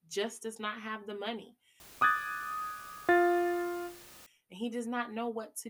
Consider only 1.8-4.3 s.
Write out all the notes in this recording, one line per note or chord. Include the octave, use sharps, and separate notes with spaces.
D6 D#6 F#6 G#6 A6
F4 A6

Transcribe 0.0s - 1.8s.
just does not have the money